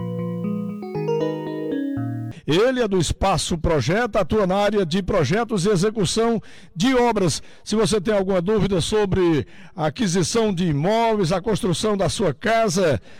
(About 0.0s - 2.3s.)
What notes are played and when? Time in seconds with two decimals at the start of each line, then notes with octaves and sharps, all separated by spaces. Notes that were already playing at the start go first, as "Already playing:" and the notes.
Already playing: A#2 F3 B4
0.19 F3
0.44 G#3
0.69 G#3
0.82 F#4
0.95 D#3 G#4
1.08 A#4
1.20 D#4 B4
1.47 D#4
1.71 C#4
1.97 A#2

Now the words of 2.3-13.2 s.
Ele é do Espaço Projeto, atua na área de projetos e execução de obras. Se você tem alguma dúvida sobre a aquisição de imóveis, a construção da sua casa,